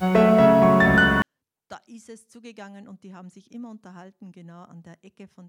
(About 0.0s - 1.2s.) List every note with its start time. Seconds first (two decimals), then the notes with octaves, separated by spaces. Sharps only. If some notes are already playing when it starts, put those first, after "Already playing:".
Already playing: F#3 F#5
0.15 A3 E5
0.38 C#3 E5
0.62 F#3 C#6
0.80 A6
0.86 C#2
0.98 F#6